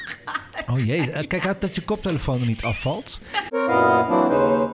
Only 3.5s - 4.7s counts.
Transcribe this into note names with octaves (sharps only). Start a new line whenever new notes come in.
C4 A#4 C#5
F#2 A#2 B3 E4 D#5 F5
E3 F#3 A#3 C4 D4 E4
D#2 C#3 C#4 D#4 B4 C5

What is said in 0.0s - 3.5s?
Oh jee, eh, kijk uit dat je koptelefoon er niet afvalt.